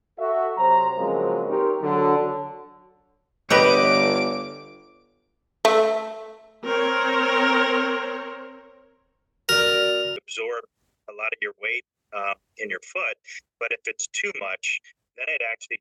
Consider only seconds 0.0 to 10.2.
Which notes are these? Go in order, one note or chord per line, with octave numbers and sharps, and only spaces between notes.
F#4 A4 E5
C3 F#3 C5 A#5
C#3 F3 F#3 G#3 A#3 C4
C4 D#4 G4 A#4 C#5
D3 F#3
G1 G4 B4 C#5 D#5 D6 D7
A3
C4 A#4 C#5
F#3 B3 F#4 A#4 D5 F7